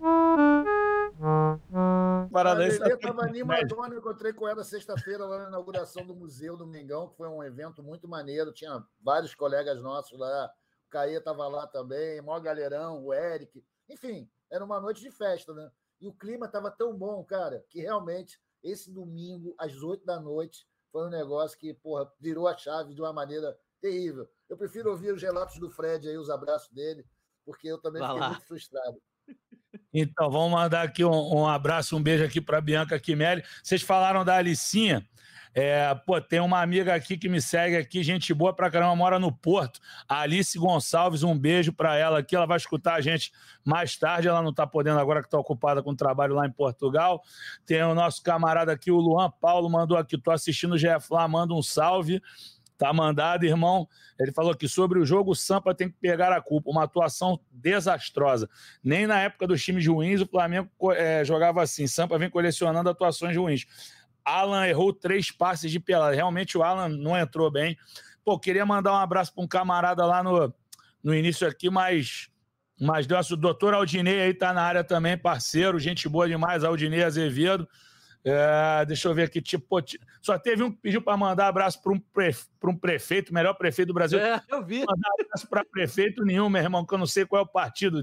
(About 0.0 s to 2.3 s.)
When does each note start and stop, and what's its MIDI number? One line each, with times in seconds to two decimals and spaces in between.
0.02 0.33 64
0.37 0.58 62
0.65 1.03 68
1.17 1.51 51
1.72 2.22 54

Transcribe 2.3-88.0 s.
Paranaense. Eu estava animadona, eu encontrei com ela sexta-feira lá na inauguração do Museu do Mengão, que foi um evento muito maneiro, tinha vários colegas nossos lá, o Caê estava lá também, maior galerão, o Eric, enfim, era uma noite de festa, né? E o clima estava tão bom, cara, que realmente esse domingo, às oito da noite, foi um negócio que, porra, virou a chave de uma maneira terrível. Eu prefiro ouvir os relatos do Fred aí, os abraços dele, porque eu também Vai fiquei lá. muito frustrado. Então, vamos mandar aqui um, um abraço, um beijo aqui para Bianca Quimelli. Vocês falaram da Alicinha. É, pô, tem uma amiga aqui que me segue aqui, gente boa pra caramba, mora no Porto. A Alice Gonçalves, um beijo para ela aqui. Ela vai escutar a gente mais tarde. Ela não tá podendo agora que tá ocupada com o trabalho lá em Portugal. Tem o nosso camarada aqui, o Luan Paulo, mandou aqui. Tô assistindo o GF lá, manda um salve. Tá mandado, irmão. Ele falou que sobre o jogo, o Sampa tem que pegar a culpa. Uma atuação desastrosa. Nem na época dos times ruins o Flamengo é, jogava assim. Sampa vem colecionando atuações ruins. Alan errou três passes de pelada. Realmente o Alan não entrou bem. Pô, queria mandar um abraço para um camarada lá no, no início aqui, mas. Mas nosso doutor Aldinei aí tá na área também, parceiro, gente boa demais, Aldinei Azevedo. É, deixa eu ver aqui, tipo, só teve um que pediu para mandar abraço para um, prefe, um prefeito, melhor prefeito do Brasil. É, eu vi. Mandar abraço para prefeito nenhum, meu irmão, que eu não sei qual é o partido